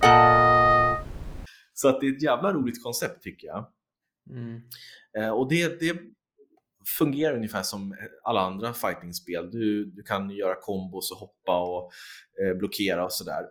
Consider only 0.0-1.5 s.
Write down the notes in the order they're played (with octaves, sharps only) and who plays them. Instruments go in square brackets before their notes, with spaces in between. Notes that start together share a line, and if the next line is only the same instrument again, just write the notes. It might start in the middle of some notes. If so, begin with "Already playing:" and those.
[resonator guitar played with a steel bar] A#2 A4 F#5 [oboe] D#5